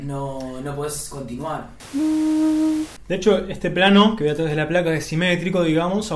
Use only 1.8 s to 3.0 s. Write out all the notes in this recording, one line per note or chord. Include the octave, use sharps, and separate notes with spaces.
C#4
D#4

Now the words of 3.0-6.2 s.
De hecho, este plano que ve a través de la placa es simétrico, digamos, a